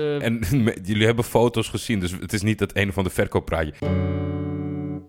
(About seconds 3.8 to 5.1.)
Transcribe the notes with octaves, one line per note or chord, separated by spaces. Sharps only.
F#2 D3